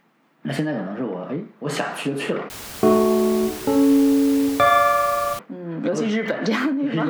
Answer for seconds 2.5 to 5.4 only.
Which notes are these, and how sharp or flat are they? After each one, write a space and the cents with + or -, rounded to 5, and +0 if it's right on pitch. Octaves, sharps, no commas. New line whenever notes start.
A3 -15 D#4 -30 F#4 +0
C#4 +0 A4 +0
D5 -35 F5 +0 D6 +0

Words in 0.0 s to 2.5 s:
那现在可能是我哎，我想去就去了。